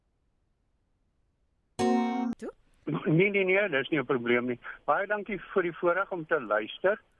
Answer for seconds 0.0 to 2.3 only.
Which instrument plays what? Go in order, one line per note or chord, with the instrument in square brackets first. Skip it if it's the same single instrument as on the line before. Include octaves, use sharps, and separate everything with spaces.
[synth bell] A#3 C4 [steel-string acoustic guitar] F#4 A#4